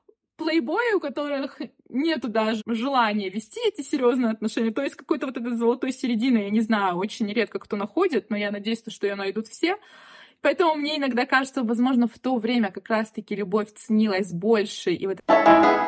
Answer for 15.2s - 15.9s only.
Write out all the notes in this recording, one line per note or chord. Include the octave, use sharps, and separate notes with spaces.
E4 A4 C#5 E5
G#3 E4
B3 E4 G#4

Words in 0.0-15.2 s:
плейбои, у которых нету даже желания вести эти серьезные отношения. То есть какой-то вот этой золотой середины, я не знаю, очень редко кто находит, но я надеюсь, что ее найдут все. Поэтому мне иногда кажется, возможно, в то время как раз-таки любовь ценилась больше, и вот